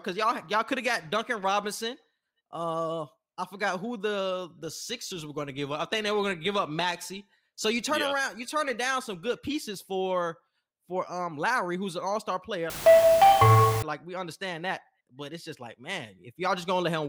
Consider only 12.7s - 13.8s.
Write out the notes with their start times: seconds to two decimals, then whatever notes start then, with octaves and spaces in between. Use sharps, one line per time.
12.86 E5
13.22 G5
13.41 A2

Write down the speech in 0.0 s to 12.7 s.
Because y'all y'all could have got Duncan Robinson. Uh, I forgot who the the Sixers were going to give up. I think they were going to give up Maxey. So you turn Yeah. around, you turning down some good pieces for for um Lowry, who's an All Star player.